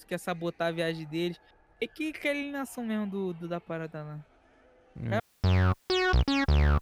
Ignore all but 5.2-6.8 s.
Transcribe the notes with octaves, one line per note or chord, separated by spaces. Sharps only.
F#2
F#4
B1
C#4
D2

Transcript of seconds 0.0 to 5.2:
tu quer sabotar a viagem deles. E que, que alienação mesmo do, do- da parada lá. Cara,